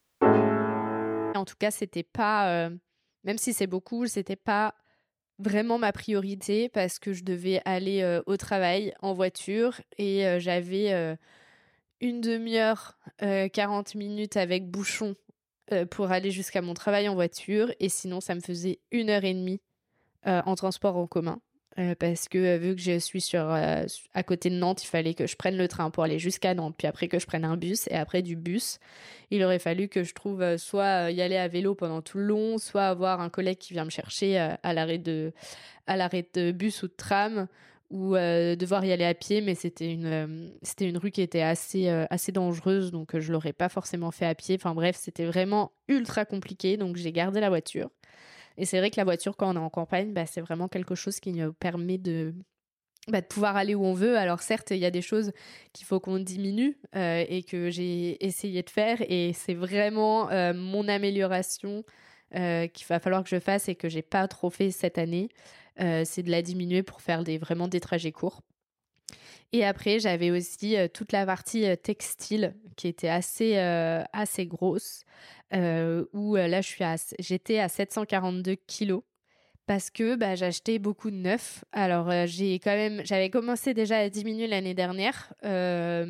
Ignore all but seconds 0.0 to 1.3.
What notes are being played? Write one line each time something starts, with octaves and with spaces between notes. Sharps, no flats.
A2 G#3 C#4 F#4 A4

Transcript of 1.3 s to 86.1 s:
En tout cas, c'était pas, même si c'est beaucoup, c'était pas vraiment ma priorité parce que je devais aller au travail en voiture et j'avais une demi-heure, 40 minutes avec bouchon pour aller jusqu'à mon travail en voiture. Et sinon, ça me faisait une heure et demie en transport en commun. Euh, parce que euh, vu que je suis sur euh, à côté de Nantes, il fallait que je prenne le train pour aller jusqu'à Nantes, puis après que je prenne un bus et après du bus, il aurait fallu que je trouve soit y aller à vélo pendant tout le long, soit avoir un collègue qui vient me chercher à l'arrêt de à l'arrêt de bus ou de tram ou devoir y aller à pied, mais c'était une c'était une rue qui était assez assez dangereuse, donc je l'aurais pas forcément fait à pied. Enfin bref, c'était vraiment ultra compliqué, donc j'ai gardé la voiture. Et c'est vrai que la voiture, quand on est en campagne, bah, c'est vraiment quelque chose qui nous permet de, bah, de pouvoir aller où on veut. Alors certes, il y a des choses qu'il faut qu'on diminue euh, et que j'ai essayé de faire et c'est vraiment euh, mon amélioration euh, qu'il va falloir que je fasse et que j'ai pas trop fait cette année. c'est de la diminuer pour faire vraiment des trajets courts. Et après, j'avais aussi euh, toute la partie euh, textile qui était assez, euh, assez grosse, où là, j'étais à 742 kilos parce que bah, j'achetais beaucoup de neuf. Alors, j'ai j'avais commencé déjà à diminuer l'année dernière